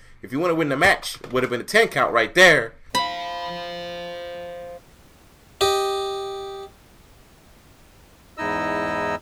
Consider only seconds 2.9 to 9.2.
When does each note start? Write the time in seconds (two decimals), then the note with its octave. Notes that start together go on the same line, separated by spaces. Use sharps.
2.95 C5 F5 B5
5.61 G4 D#5
8.37 E2 G#2 D#4 E4 D#5 E6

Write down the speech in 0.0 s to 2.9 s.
If you want to win the match, would have been a ten count right there